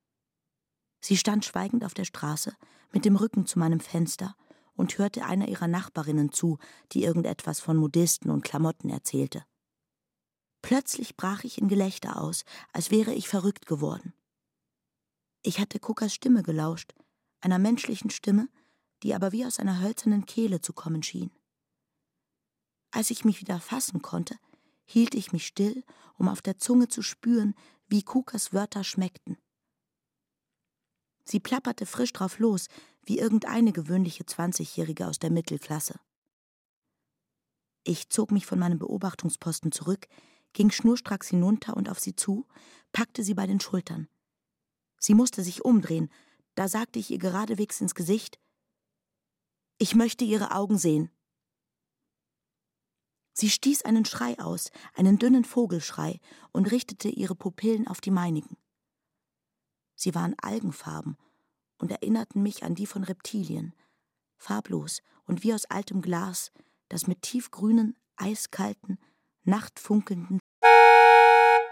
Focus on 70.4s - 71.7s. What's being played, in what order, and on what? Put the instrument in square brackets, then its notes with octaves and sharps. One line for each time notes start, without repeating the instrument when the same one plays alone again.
[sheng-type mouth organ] A#4 F#5 G#5